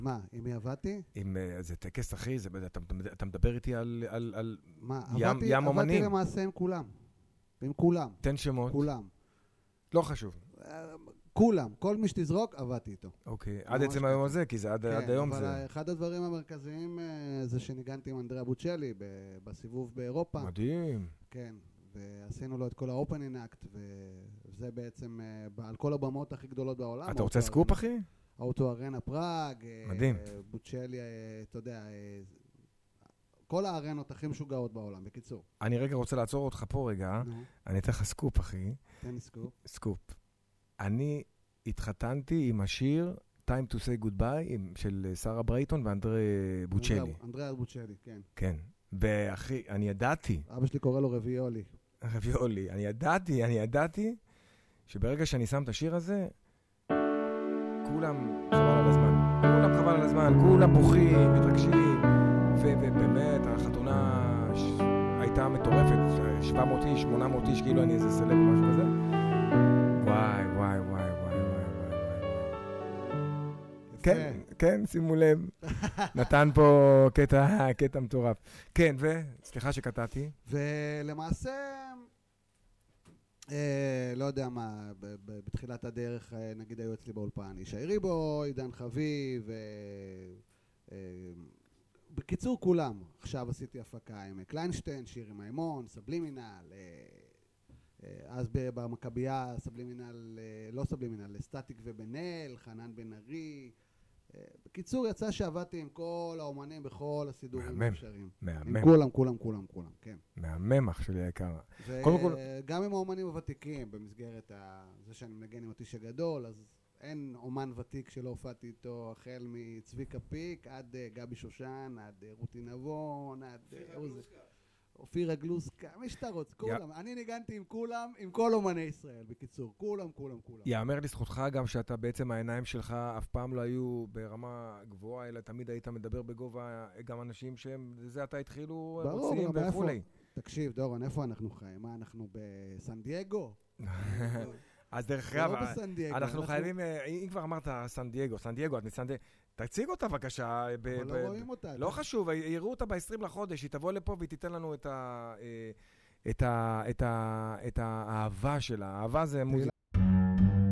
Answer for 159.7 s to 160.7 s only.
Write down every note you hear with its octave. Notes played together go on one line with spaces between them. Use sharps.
F#2
G2